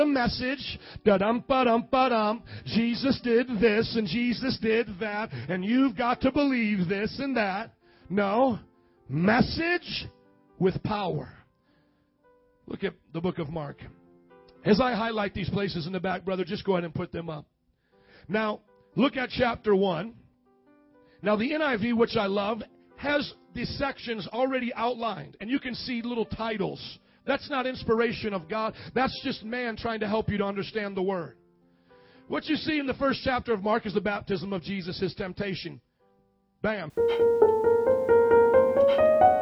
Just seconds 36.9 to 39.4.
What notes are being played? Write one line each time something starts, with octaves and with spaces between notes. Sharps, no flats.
A#4
A#4
A4
A#4
C5
A#4
A#4
C5
C#5
D#5
F#5